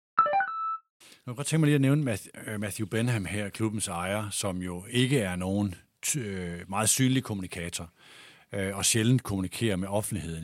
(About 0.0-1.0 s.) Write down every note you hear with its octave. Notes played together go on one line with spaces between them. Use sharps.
E6
D5
G5
F#6
E6